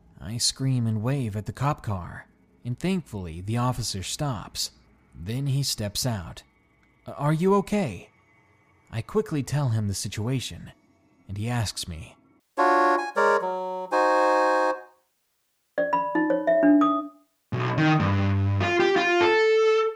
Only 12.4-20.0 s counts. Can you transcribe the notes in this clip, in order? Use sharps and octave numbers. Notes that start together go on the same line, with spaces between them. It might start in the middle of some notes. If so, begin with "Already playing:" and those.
D4 F4 F#4 C#5
G#5
G#3 A#4 C#5 D5
F#3
D#4 F#4 C5 G#5
D5
B5
D#4
C#5
E5
D4
D#6
B1
D#3
G2
F4
G4
F4
A4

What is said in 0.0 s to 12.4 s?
I scream and wave at the cop car, and thankfully the officer stops. Then he steps out. Are you okay? I quickly tell him the situation, and he asks me,